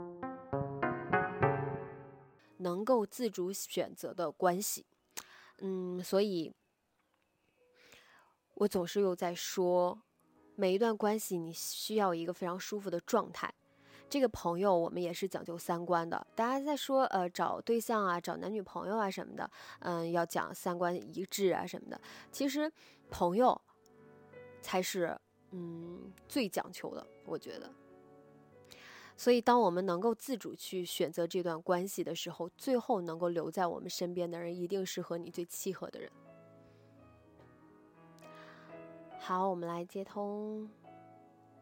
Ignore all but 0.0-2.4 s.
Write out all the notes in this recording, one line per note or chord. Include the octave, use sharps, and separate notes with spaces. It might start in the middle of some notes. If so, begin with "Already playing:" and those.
Already playing: F3
C4
C#3
B3 D#4 F4
F#3 F#4 G#4
C#3 G4 A4